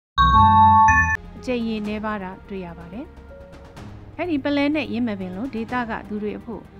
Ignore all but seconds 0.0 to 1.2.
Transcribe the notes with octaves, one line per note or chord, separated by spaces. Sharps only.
B1 E3 C#6
F#2 A2 G#3 A5
E2 A6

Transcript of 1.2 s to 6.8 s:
အကြိမ်ရင်နေပါတာတွေ့ရပါတယ်။အဲ့ဒီပလဲနဲ့ရင်းမပင်လိုဒေတာကသူတွေအဖို့